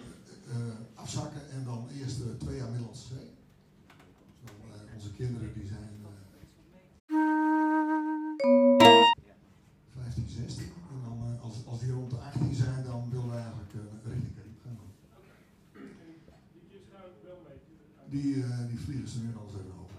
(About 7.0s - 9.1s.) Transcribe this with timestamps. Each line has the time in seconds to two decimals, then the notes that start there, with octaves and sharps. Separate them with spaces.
7.10 D#4
8.40 B3 C#5
8.80 A#3 E4 A#5